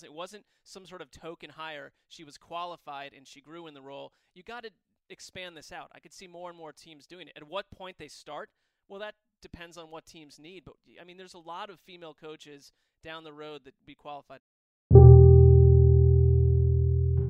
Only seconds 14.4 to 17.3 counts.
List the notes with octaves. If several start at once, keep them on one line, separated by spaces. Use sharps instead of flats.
E2 B2 G4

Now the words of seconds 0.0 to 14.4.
It wasn't some sort of token hire. She was qualified, and she grew in the role. You got to expand this out. I could see more and more teams doing it. At what point they start? Well, that depends on what teams need. But I mean, there's a lot of female coaches down the road that be qualified